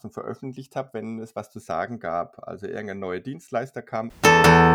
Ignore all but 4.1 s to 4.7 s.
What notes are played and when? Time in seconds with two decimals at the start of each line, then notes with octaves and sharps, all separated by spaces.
4.23 E2 A4
4.44 E2 A4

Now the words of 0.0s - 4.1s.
und veröffentlicht habe, wenn es was zu sagen gab. Also irgendein neuer Dienstleister kam